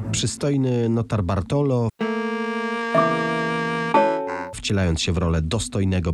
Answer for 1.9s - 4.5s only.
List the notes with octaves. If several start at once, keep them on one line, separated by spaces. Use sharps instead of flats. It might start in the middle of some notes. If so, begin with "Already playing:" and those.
A3 A#3
E2 C#3 E3 E5 D6
E3 C#4 F#4 A4 C#5 A5
F2